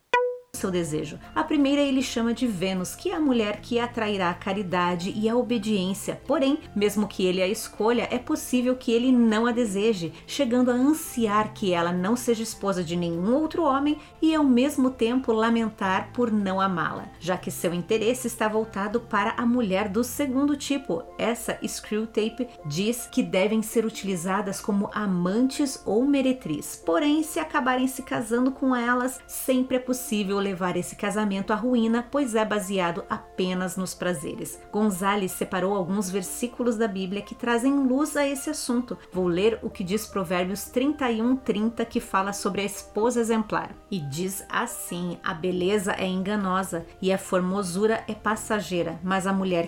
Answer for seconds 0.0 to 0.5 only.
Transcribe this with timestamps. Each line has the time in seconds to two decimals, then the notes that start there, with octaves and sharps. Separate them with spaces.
0.14 B4